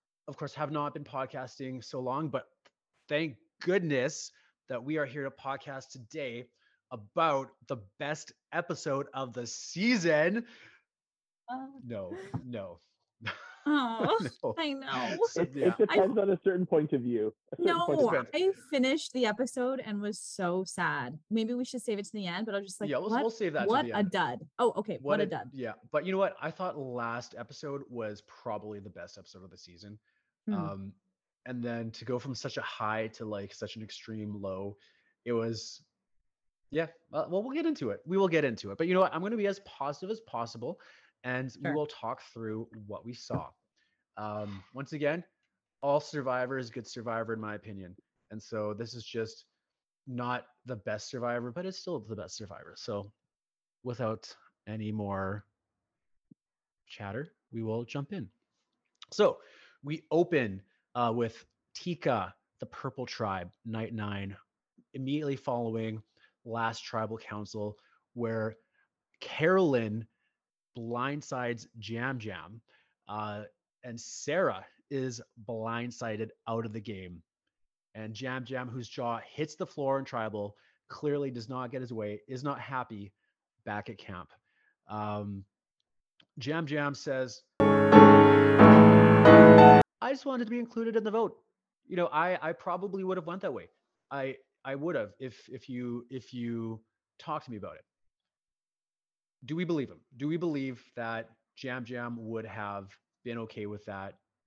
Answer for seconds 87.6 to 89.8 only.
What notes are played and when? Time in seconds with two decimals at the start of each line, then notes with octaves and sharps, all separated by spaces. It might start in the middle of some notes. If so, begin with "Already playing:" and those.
Already playing: G#2 D#3 G#3 C#4 A4 C#5
87.92 G#2 D#3 G#3 C#4 A4 C#5
88.59 A1 A2 E3 G#3 D#4
89.25 A1 A2 E3 G#3 D#4 B4 D#5
89.58 F#5 A5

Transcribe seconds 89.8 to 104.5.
I just wanted to be included in the vote. You know, I I probably would have went that way. I I would have if if you if you talked to me about it. Do we believe him? Do we believe that Yam Yam would have been okay with that